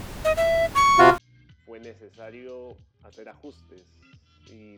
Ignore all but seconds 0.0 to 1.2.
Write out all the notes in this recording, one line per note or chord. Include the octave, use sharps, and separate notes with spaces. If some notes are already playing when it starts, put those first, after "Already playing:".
D#5
E5
C#6
C3 F4 F#4